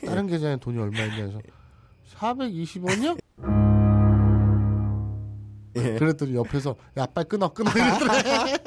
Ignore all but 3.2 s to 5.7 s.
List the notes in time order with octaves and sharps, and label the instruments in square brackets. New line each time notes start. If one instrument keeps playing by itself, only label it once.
[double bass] C#2 G#2